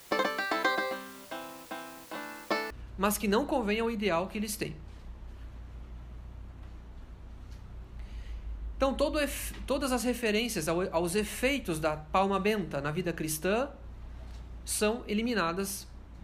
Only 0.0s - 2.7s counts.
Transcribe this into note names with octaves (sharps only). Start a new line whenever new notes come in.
G3 C4 A4 D5
C5
A4 D5
G4
G3 C4 E4 A4
G4 C5
G4 C5
G3 C4
E3 C4
E3 C4
E3 A3 D4
E3 A3 D4 A4 D5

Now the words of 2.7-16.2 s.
mas que não convém ao ideal que eles têm. Então, todo, todas as referências aos efeitos da palma benta na vida cristã são eliminadas,